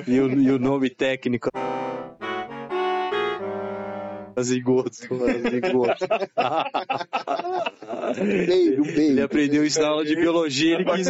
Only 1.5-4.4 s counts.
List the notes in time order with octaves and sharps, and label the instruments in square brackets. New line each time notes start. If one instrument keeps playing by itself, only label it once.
[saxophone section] C3 D#3 E3 G3 B3 C4
A2 G#3 E4 F#4
C#3 A#3
G#3 D4 F4 F#4
A#2 F3 A3 F#4 G#4
G#2 G3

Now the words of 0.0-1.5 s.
E o, e o nome técnico,